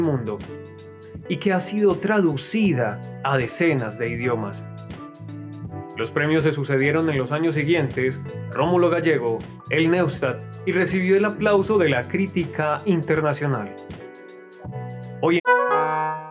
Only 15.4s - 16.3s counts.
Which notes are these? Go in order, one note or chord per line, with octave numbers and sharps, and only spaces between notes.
B3 B4
C#5
D#3 G#4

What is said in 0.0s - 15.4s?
mundo y que ha sido traducida a decenas de idiomas. Los premios se sucedieron en los años siguientes, Rómulo Gallego, el Neustadt y recibió el aplauso de la crítica internacional. Hoy